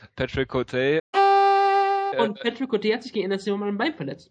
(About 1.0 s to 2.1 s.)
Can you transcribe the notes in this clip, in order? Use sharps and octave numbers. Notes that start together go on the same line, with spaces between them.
G4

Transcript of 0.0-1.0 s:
Patrick O'Day.